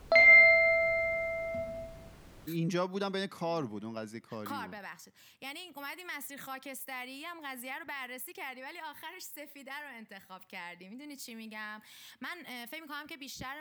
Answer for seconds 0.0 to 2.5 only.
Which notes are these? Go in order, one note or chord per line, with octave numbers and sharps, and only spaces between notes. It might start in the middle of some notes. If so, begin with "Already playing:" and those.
E5 C7